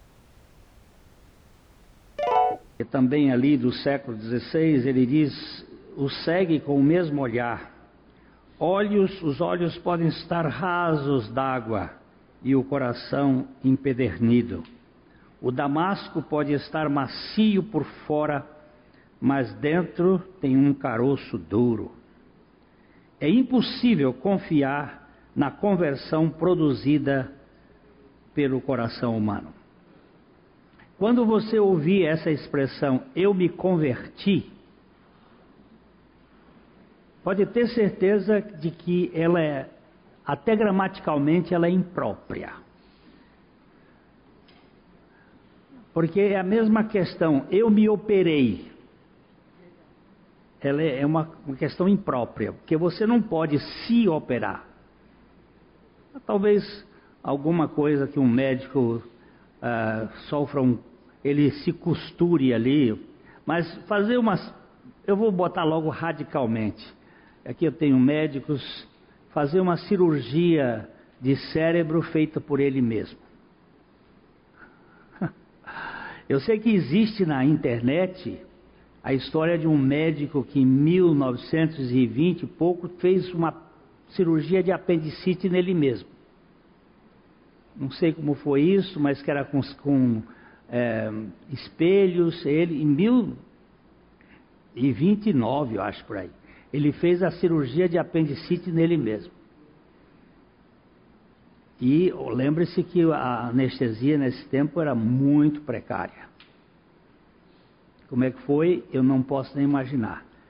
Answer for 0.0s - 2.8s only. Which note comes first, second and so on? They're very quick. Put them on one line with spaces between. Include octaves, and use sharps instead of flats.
D5 F5 B4 A4 F#5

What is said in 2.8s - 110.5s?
é também ali do século XVI, ele diz o segue com o mesmo olhar. Olhos, os olhos podem estar rasos d'água e o coração empedernido. O damasco pode estar macio por fora, mas dentro tem um caroço duro. É impossível confiar na conversão produzida pelo coração humano. Quando você ouvir essa expressão, eu me converti, pode ter certeza de que ela é, até gramaticalmente, ela é imprópria. Porque é a mesma questão, eu me operei. Ela é, uma, uma questão imprópria, porque você não pode se operar. Talvez alguma coisa que um médico uh, sofra um, ele se costure ali, mas fazer umas, eu vou botar logo radicalmente. Aqui eu tenho médicos fazer uma cirurgia de cérebro feita por ele mesmo. Eu sei que existe na internet a história de um médico que em 1920 e pouco fez uma cirurgia de apendicite nele mesmo. Não sei como foi isso, mas que era com, com é, espelhos. Ele em 1029, eu acho por aí. Ele fez a cirurgia de apendicite nele mesmo. E lembre-se que a anestesia nesse tempo era muito precária. Como é que foi, eu não posso nem imaginar.